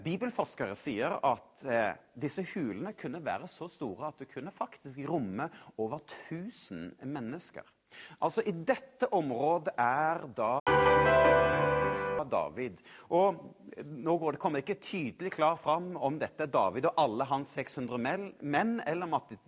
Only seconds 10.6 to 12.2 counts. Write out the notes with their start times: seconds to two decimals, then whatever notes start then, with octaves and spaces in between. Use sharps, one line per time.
10.67 D2 G4 B4
10.86 B4 D5
10.96 D2
11.05 C5 E5
11.24 D2 B4 D5
11.53 D2
11.82 G3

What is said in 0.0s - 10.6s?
Bibelforskere sier at eh, disse hulene kunne være så store at det kunne faktisk romme over 1000 mennesker. Altså I dette området er da